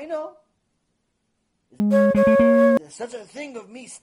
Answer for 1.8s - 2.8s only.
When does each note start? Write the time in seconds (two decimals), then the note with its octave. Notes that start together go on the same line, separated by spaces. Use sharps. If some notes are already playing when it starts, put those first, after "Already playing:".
Already playing: G#3
1.92 C#5
2.15 G#3 C#5
2.27 A3
2.39 A#3